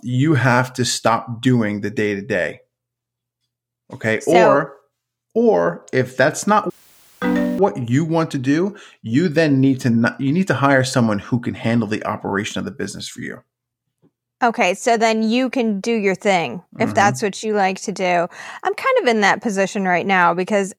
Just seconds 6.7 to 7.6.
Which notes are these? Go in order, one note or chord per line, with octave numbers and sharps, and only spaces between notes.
F#3 B3 D4 B4
D5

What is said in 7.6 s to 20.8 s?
what you want to do, you then need to not, you need to hire someone who can handle the operation of the business for you. Okay, so then you can do your thing if Mhm. that's what you like to do. I'm kind of in that position right now because